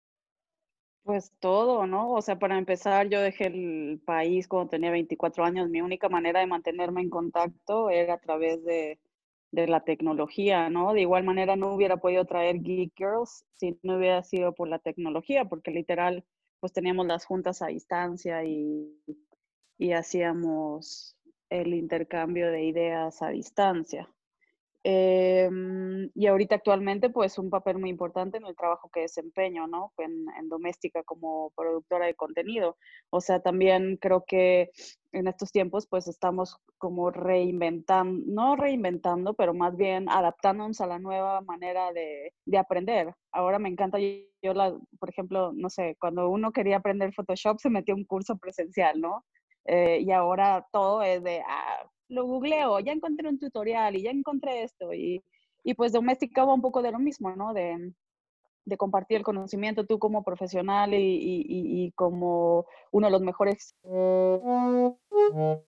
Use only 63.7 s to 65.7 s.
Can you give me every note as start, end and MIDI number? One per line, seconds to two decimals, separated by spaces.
63.87 64.35 54
64.43 64.86 59
65.14 65.27 68
65.31 65.52 51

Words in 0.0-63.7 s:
Pues todo, ¿no? O sea, para empezar, yo dejé el país cuando tenía 24 años. Mi única manera de mantenerme en contacto era a través de, la tecnología, ¿no? De igual manera no hubiera podido traer Geek Girls si no hubiera sido por la tecnología, porque literal, pues teníamos las juntas a distancia y, y hacíamos el intercambio de ideas a distancia. Em, y ahorita actualmente, pues un papel muy importante en el trabajo que desempeño, ¿no? En, en, doméstica como productora de contenido. O sea, también creo que en estos tiempos, pues estamos como reinventando, no reinventando, pero más bien adaptándonos a la nueva manera de, de aprender. Ahora me encanta, yo, la, por ejemplo, no sé, cuando uno quería aprender Photoshop, se metió un curso presencial, ¿no? Eh, y ahora todo es de, ah, lo googleo, ya encontré un tutorial y ya encontré esto. Y, y pues doméstica va un poco de lo mismo, ¿no? De, de compartir el conocimiento tú como profesional y, y, y, como uno de los mejores